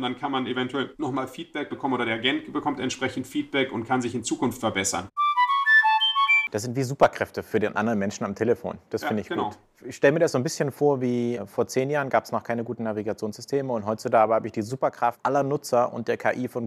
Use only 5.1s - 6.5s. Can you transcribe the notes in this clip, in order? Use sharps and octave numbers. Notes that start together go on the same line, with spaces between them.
D6
B5
C#6
A6
A5
G7
C#6
D7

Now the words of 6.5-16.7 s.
Das sind wie Superkräfte für den anderen Menschen am Telefon. Das ja, finde ich genau. gut. Ich stelle mir das so ein bisschen vor, wie vor zehn Jahren gab es noch keine guten Navigationssysteme und heutzutage habe ich die Superkraft aller Nutzer und der KI von